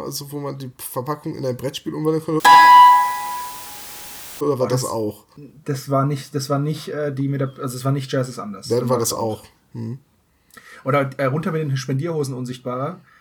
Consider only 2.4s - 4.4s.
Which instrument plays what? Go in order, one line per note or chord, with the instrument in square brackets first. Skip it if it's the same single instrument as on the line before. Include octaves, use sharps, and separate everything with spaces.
[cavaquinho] G#5 B5